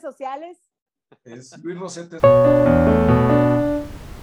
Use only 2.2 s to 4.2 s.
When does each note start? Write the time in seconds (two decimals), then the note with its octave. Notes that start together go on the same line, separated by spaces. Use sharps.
2.23 B2 C#5
2.45 D4
2.66 E2
2.87 A3
3.08 B2
3.29 D4